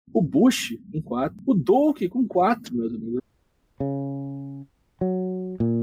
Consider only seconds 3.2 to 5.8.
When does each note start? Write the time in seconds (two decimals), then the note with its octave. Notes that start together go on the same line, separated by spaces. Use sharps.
3.80 C#3
5.01 F#3
5.60 A#2